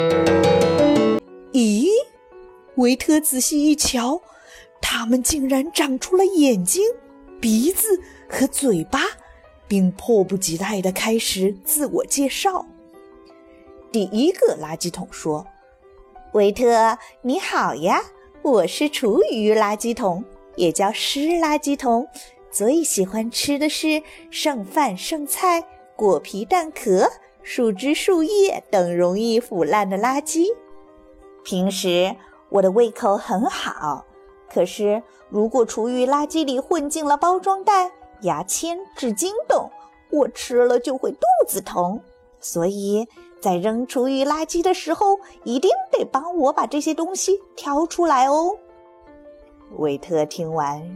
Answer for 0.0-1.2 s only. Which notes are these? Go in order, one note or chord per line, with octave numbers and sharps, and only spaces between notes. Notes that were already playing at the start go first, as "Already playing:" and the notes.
Already playing: E3
F#2
F#2
E3
A3
D4
A3